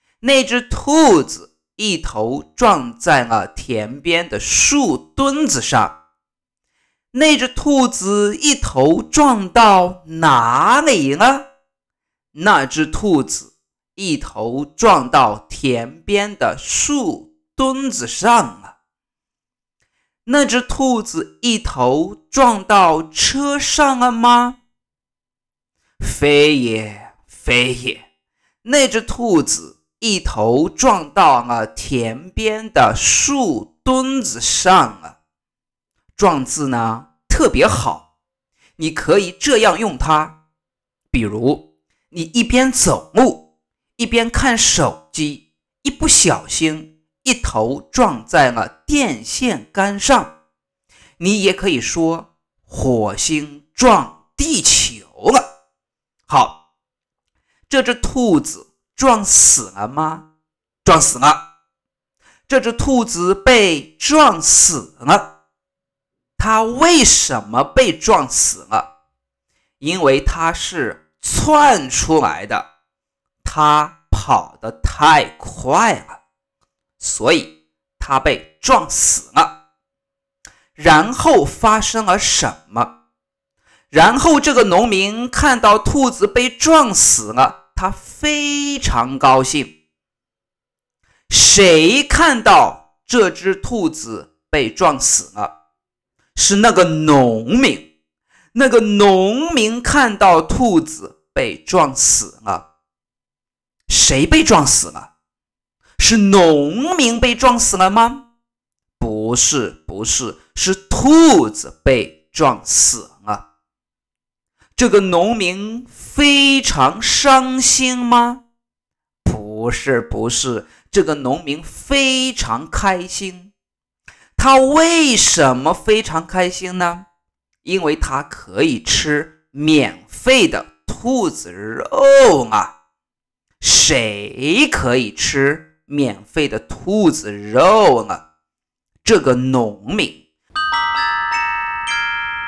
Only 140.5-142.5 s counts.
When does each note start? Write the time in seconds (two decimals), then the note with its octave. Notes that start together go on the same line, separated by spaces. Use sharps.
140.56 D#6 G6 F#7
140.72 A#5 D6 E6 B6 F#7
140.95 A#5 E6 G#6 A6
141.32 A#5 A#6 C#7 E7
141.87 F6 G#6 A#6 C7 D7 G7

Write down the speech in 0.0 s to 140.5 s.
那只兔子一头撞在了田边的树墩子上。那只兔子一头撞到哪里了？那只兔子一头撞到田边的树墩子上了。那只兔子一头撞到车上了吗？非也，非也。那只兔子一头撞到了田边的树墩子上了。撞字呢特别好，你可以这样用它。比如，你一边走路一边看手机，一不小心一头撞在了电线杆上。你也可以说火星撞地球了。好，这只兔子撞死了吗？撞死了。这只兔子被撞死了。它为什么被撞死了？因为它是窜出来的，他跑得太快了，所以他被撞死了。然后发生了什么？然后这个农民看到兔子被撞死了，他非常高兴。谁看到这只兔子被撞死了？是那个农民，那个农民看到兔子被撞死了，谁被撞死了？是农民被撞死了吗？不是，不是，是兔子被撞死了。这个农民非常伤心吗？不是，不是，这个农民非常开心。他为什么非常开心呢？因为他可以吃免费的兔子肉啊！谁可以吃免费的兔子肉呢？这个农民，